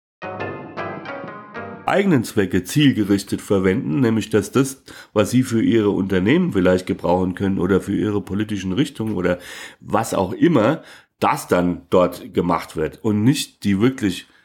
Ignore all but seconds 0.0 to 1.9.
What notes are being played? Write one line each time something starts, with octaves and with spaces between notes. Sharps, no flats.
G#2 F#3 D#5
G1 C2 F4 G#4 A5
A#1 G2 D3 E4 G#4 G5
B3 C#4 D#4 A#4 G5
G#3
G2 A#3 D#4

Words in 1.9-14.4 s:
eigenen Zwecke zielgerichtet verwenden, nämlich dass das, was sie für ihre Unternehmen vielleicht gebrauchen können oder für ihre politischen Richtungen oder was auch immer, das dann dort gemacht wird und nicht die wirklich